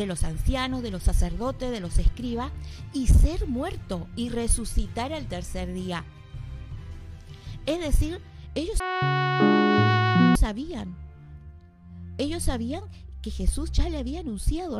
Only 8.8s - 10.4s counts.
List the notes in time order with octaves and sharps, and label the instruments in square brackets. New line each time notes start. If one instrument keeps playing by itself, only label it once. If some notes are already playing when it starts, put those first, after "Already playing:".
Already playing: [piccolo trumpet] F#4
[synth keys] C#3
G#3 D4 F4 G#4
A2
F3 B3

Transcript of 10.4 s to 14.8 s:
sabían, ellos sabían que Jesús ya le había anunciado